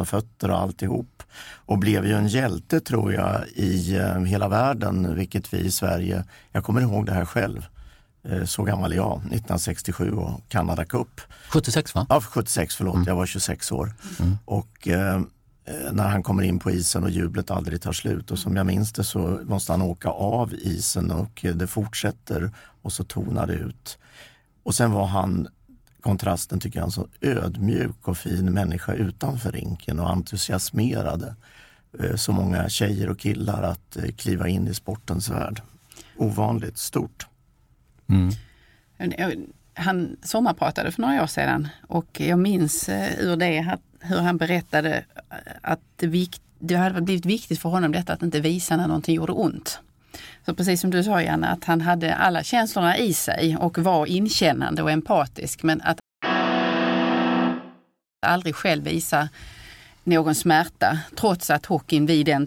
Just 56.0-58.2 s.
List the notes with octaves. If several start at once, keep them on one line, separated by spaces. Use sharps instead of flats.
F#3 B3 C4 E4 F#4